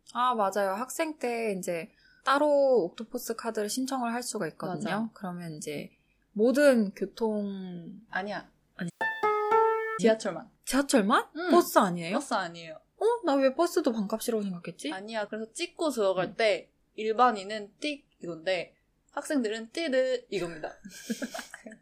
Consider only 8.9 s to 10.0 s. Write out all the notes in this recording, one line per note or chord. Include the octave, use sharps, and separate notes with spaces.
A5
G#4
A4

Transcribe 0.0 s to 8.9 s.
아, 맞아요. 학생 때 이제 따로 Octopus 카드를 신청을 할 수가 있거든요. 맞아. 그러면 이제 모든 교통 아니야. 아니요?